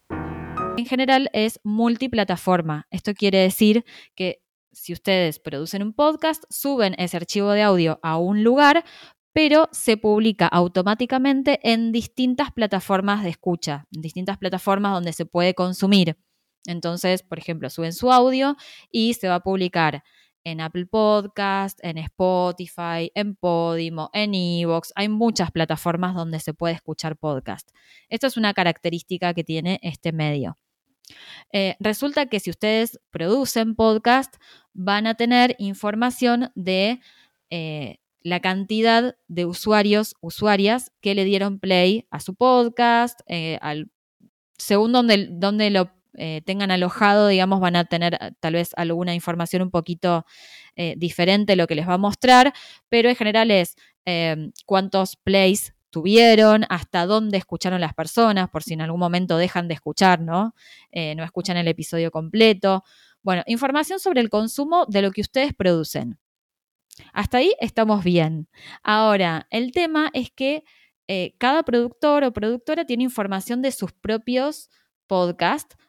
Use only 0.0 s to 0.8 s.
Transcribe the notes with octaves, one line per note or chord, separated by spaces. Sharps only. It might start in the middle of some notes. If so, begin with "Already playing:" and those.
E1 E2 D#3
F#3 A3 D#6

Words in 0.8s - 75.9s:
en general es multiplataforma. Esto quiere decir que si ustedes producen un podcast, suben ese archivo de audio a un lugar, pero se publica automáticamente en distintas plataformas de escucha, en distintas plataformas donde se puede consumir. Entonces, por ejemplo, suben su audio y se va a publicar en Apple Podcast, en Spotify, en Podimo, en Evox. Hay muchas plataformas donde se puede escuchar podcast. Esto es una característica que tiene este medio. Eh, resulta que si ustedes producen podcast, van a tener información de eh, la cantidad de usuarios, usuarias que le dieron play a su podcast, eh, según donde, donde lo eh, tengan alojado, digamos, van a tener eh, tal vez alguna información un poquito diferente lo que les va a mostrar, pero en general es cuántos plays tuvieron, hasta dónde escucharon las personas, por si en algún momento dejan de escuchar, ¿no? no escuchan el episodio completo. Bueno, información sobre el consumo de lo que ustedes producen. Hasta ahí estamos bien. Ahora, el tema es que eh, cada productor o productora tiene información de sus propios podcasts,